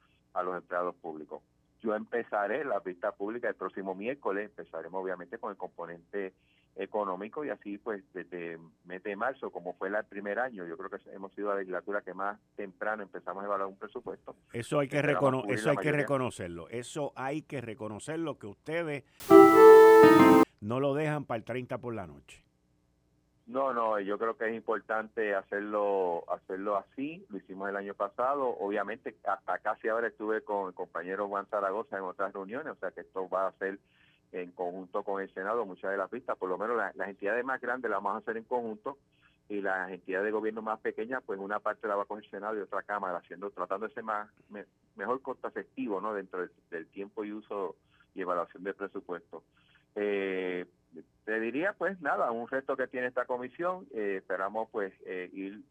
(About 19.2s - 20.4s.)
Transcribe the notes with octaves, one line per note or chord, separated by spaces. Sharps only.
E4 G4
A4
D#4
C4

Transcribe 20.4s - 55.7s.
no lo dejan para el 30 por la noche. No, no, yo creo que es importante hacerlo hacerlo así. Lo hicimos el año pasado. Obviamente, hasta casi ahora estuve con el compañero Juan Zaragoza en otras reuniones, o sea que esto va a ser en conjunto con el Senado muchas de las pistas. Por lo menos las, entidades más grandes las vamos a hacer en conjunto y las entidades de gobierno más pequeñas, pues una parte la va con el Senado y otra Cámara, haciendo tratando de ser más mejor costo efectivo, ¿no? Dentro del, tiempo y uso y evaluación del presupuesto. Eh, te diría pues nada, un reto que tiene esta comisión, eh, esperamos pues eh, ir